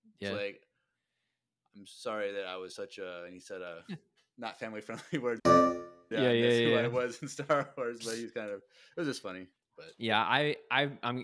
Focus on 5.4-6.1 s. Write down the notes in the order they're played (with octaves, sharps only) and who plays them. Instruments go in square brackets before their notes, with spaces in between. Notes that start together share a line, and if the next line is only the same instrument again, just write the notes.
[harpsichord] F2 D5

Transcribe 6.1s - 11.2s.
Yeah, Yeah, yeah, that's who yeah. I was in Star Wars, but he's kind of, it was just funny. But yeah, I, I, I'm.